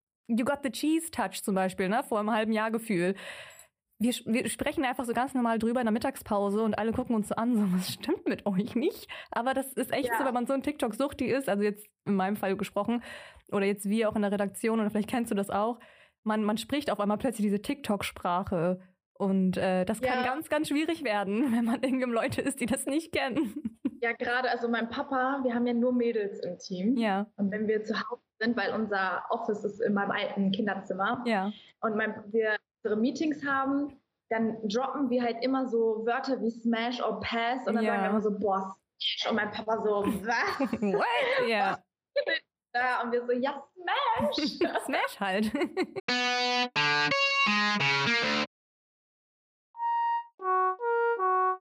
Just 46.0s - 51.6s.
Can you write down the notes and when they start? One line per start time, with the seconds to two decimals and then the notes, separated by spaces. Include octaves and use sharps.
46.09 B3
46.76 D3
47.11 C#5
47.47 G#3
47.81 C#3
48.07 A#3
48.22 D2
49.77 A#5
50.42 F#4
50.82 A#4
51.19 F#4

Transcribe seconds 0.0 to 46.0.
You Got the Cheese Touch zum Beispiel, ne, vor einem halben Jahr Gefühl. Wir, wir sprechen einfach so ganz normal drüber in der Mittagspause und alle gucken uns so an, so, was stimmt mit euch nicht? Aber das ist echt ja. so, wenn man so ein TikTok-Suchti ist, also jetzt in meinem Fall gesprochen, oder jetzt wir auch in der Redaktion, oder vielleicht kennst du das auch, man, man spricht auf einmal plötzlich diese TikTok-Sprache. Und äh, das kann ja. ganz, ganz schwierig werden, wenn man irgendwem Leute ist, die das nicht kennen. Ja, gerade, also mein Papa, wir haben ja nur Mädels im Team. Ja. Und wenn wir zu Hause sind, weil unser Office ist in meinem alten Kinderzimmer. Ja. Und mein, wir unsere Meetings haben, dann droppen wir halt immer so Wörter wie Smash oder Pass und dann ja. sagen wir immer so, boah, Smash. Und mein Papa so, was? What? Ja. Ja, und wir so, ja, Smash. Smash halt.